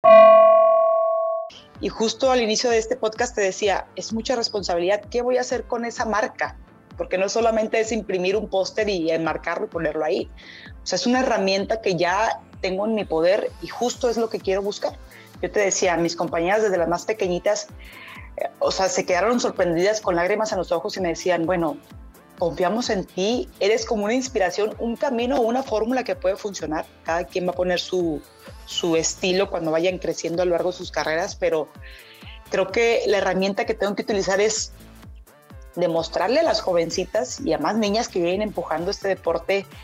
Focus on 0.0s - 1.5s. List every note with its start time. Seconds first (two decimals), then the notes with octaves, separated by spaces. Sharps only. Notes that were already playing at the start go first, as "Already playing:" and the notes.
0.04 E5 F5 C#6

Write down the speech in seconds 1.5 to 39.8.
y justo al inicio de este podcast te decía, es mucha responsabilidad, ¿qué voy a hacer con esa marca? Porque no solamente es imprimir un póster y enmarcarlo y ponerlo ahí. O sea, es una herramienta que ya tengo en mi poder y justo es lo que quiero buscar. Yo te decía, mis compañeras desde las más pequeñitas, eh, o sea, se quedaron sorprendidas con lágrimas en los ojos y me decían, bueno, confiamos en ti, eres como una inspiración, un camino una fórmula que puede funcionar. Cada quien va a poner su, su estilo cuando vayan creciendo a lo largo de sus carreras, pero creo que la herramienta que tengo que utilizar es demostrarle a las jovencitas y a más niñas que vienen empujando este deporte,